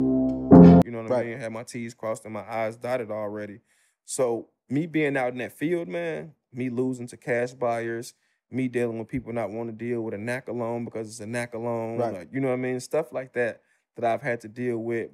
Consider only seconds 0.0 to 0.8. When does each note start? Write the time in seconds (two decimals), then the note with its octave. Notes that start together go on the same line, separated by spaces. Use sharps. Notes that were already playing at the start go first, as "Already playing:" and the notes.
Already playing: C2 C3
0.51 F2 C3 F3 G#3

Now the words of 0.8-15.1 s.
You know what Right. I mean? Had my T's crossed and my I's dotted already. So me being out in that field, man, me losing to cash buyers, me dealing with people not wanting to deal with a NACA loan because it's a NACA loan. Right. like, you know what I mean? Stuff like that that I've had to deal with.